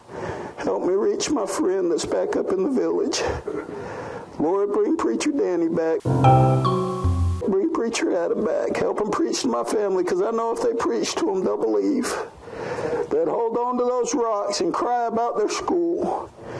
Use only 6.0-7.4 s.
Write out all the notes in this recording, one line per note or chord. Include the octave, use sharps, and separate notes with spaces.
F1 C#2
C2 C3 G5 E6
F#3 C6 C#6
F2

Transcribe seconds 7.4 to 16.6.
Bring Preacher Adam back. Help him preach to my family because I know if they preach to him, they'll believe. They'd hold on to those rocks and cry about their school